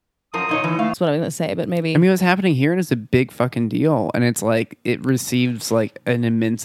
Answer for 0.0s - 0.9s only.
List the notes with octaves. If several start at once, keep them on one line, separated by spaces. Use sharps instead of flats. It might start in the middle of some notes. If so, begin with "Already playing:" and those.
F#2 F3 A#4 D#6
A#2 D#4 C#5
E3
A3 F5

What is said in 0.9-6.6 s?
Is what I'm going to say, but maybe I mean, what's happening here is a big fucking deal, and it's like it receives like an immense